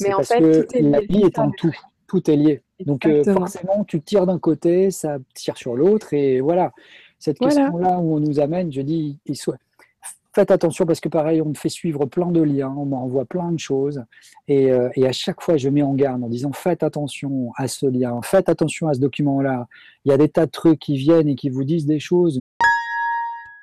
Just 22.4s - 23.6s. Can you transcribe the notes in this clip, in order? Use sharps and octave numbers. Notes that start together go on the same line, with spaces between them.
A#5 G#6